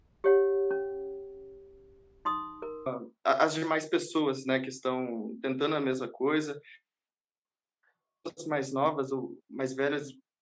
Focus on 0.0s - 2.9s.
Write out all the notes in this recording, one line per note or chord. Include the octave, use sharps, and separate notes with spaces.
G4 C#5 F#5
C#4
D#4 C6 D#6
A#4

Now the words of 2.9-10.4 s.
às demais pessoas, né, que estão tentando a mesma coisa, mais novas ou mais velhas,